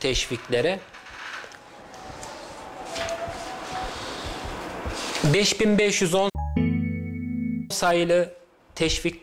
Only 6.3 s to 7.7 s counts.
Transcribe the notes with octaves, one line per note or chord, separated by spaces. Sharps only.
D2 G#5
F#2 E3 A3 B3 C#7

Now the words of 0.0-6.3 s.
teşviklere 5510